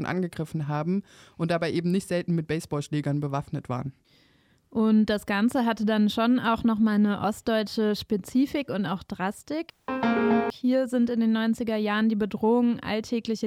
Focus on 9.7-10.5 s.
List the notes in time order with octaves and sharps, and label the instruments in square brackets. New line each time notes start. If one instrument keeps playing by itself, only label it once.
[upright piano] C4
A#3
G#3
A#3